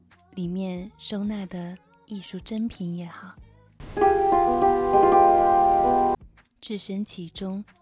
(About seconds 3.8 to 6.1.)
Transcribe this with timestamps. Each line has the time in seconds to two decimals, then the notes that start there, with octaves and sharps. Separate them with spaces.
3.97 F4 G4 G#4
4.32 F4
4.47 B3
4.62 G4
4.93 G#3 G4
5.03 F4
5.12 G4
5.38 G#3
5.84 B3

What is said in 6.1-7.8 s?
置身其中，